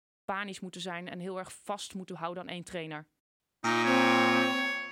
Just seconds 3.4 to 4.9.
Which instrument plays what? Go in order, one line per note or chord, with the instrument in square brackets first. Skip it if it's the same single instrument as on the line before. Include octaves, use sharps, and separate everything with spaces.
[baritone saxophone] A#2 [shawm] D#4
[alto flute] C4 [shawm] C#5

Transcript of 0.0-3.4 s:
panisch moeten zijn en heel erg vast moeten houden aan één trainer.